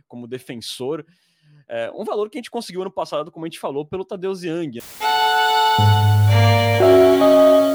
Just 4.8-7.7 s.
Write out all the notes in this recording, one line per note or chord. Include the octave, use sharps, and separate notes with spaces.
A4 F#5
G#2
A#3 D5
C#4 F#4 E5
D#5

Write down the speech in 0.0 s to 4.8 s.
como defensor. É, um valor que a gente conseguiu ano passado, como a gente falou, pelo Tadeu Young,